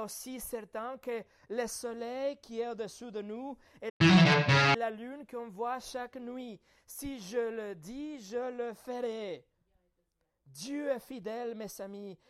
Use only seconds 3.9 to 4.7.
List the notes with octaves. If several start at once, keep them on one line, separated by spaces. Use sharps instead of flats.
E3
F#3
E3
D3
C#3